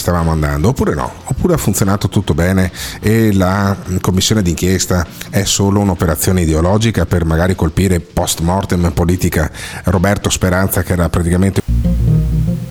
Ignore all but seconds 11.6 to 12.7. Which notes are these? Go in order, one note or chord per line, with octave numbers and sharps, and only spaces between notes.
A#1
A#1 F3
A#2
D#3
A#1
B2 D#3
B2 F3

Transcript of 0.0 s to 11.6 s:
stavamo andando, oppure no, oppure ha funzionato tutto bene e la mm, commissione d'inchiesta è solo un'operazione ideologica per magari colpire post mortem politica Roberto Speranza che era praticamente